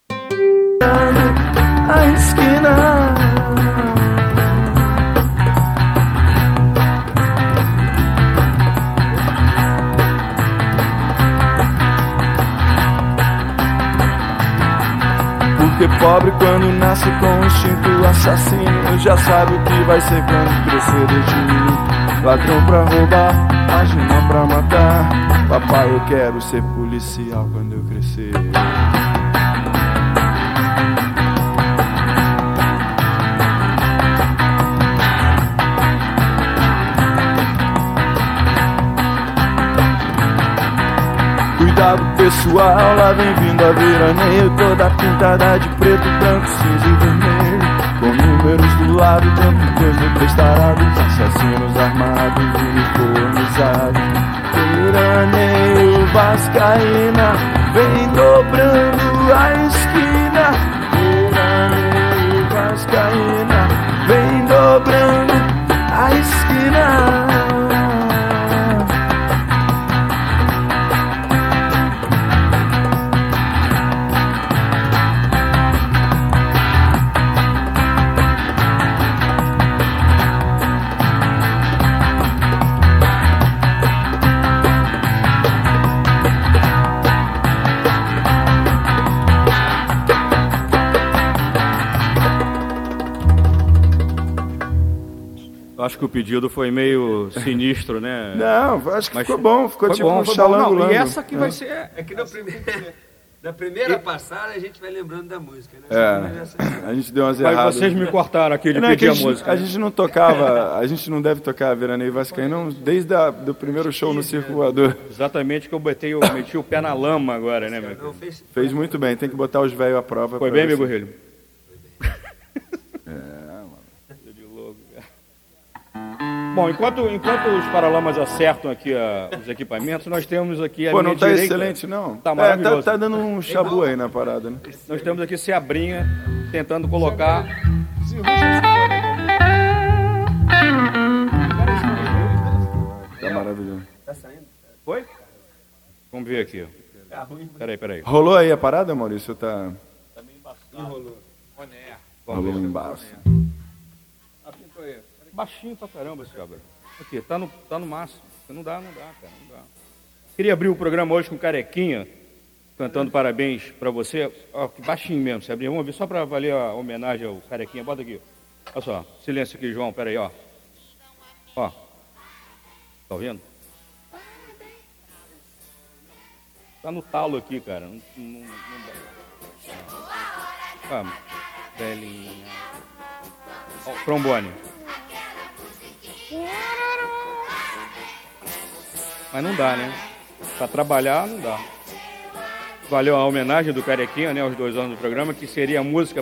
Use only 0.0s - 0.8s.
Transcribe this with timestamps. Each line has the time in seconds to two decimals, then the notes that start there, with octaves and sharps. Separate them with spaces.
0.10 C4
0.31 G4